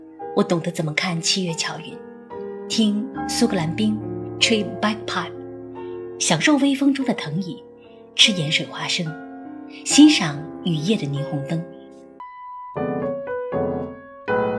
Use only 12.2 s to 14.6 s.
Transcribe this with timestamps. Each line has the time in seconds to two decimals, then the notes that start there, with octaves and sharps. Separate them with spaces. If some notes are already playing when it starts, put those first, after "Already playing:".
Already playing: B5
12.76 F1 F2 D3 G#3 B3 D5
13.02 C#5
13.27 B4
13.52 F1 F2 D3 G#3 B3 C#5
14.27 B1 A2 G#3 B4